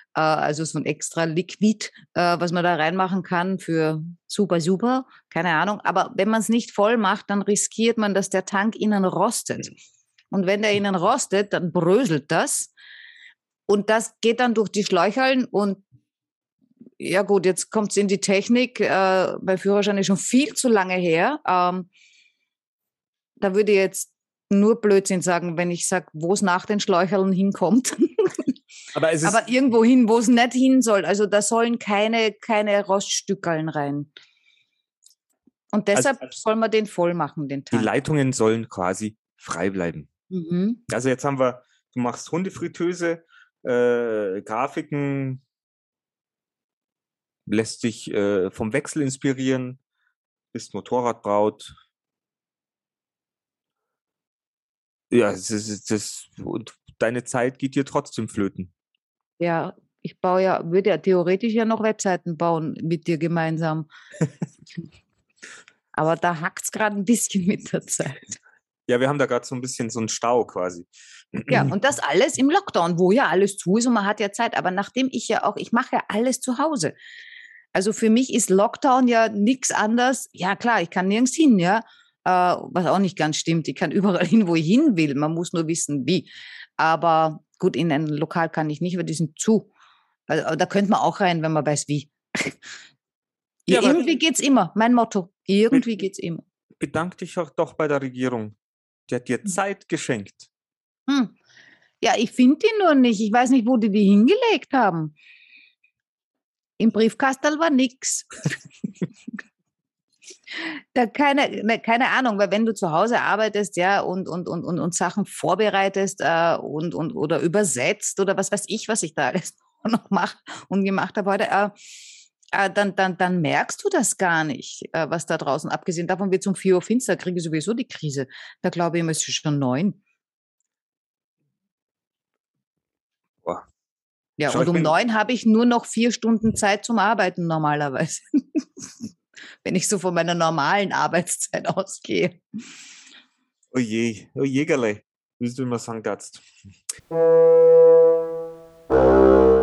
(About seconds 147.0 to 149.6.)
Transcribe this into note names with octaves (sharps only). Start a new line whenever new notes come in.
E3
C2